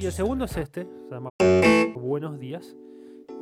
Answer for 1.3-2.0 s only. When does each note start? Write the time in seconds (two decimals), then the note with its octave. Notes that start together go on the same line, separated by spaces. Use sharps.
1.40 F#2
1.63 E3 A3